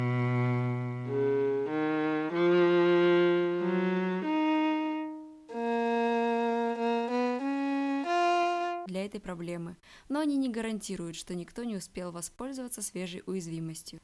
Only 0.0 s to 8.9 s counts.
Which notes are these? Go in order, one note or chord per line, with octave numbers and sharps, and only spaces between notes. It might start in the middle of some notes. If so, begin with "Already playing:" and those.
Already playing: B2
C#3
D#3
F3
F#3
D#4
A#3
A#3
B3
C#4
F4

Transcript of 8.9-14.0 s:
для этой проблемы, но они не гарантируют, что никто не успел воспользоваться свежей уязвимостью.